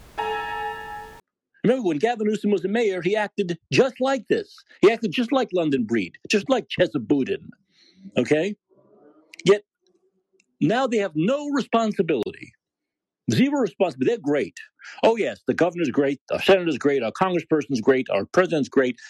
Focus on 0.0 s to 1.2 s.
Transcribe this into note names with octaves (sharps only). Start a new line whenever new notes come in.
A4 G#5 A#5